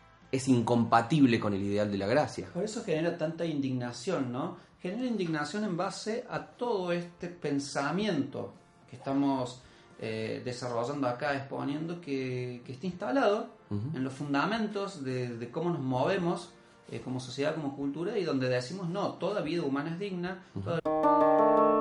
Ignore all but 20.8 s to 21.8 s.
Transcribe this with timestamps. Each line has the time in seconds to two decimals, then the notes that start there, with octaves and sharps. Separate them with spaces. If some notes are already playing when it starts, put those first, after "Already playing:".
20.85 D#3
21.03 D4
21.20 D#3
21.38 A3
21.57 A3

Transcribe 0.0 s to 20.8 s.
es incompatible con el ideal de la gracia. Por eso genera tanta indignación, ¿no? Genera indignación en base a todo este pensamiento que estamos eh, desarrollando acá, exponiendo, que, que está instalado en los fundamentos de, de cómo nos movemos eh, como sociedad, como cultura, y donde decimos, no, toda vida humana es digna, toda